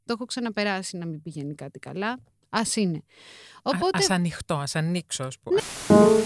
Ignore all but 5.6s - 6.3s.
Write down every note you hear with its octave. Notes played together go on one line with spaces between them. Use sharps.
G#3
A3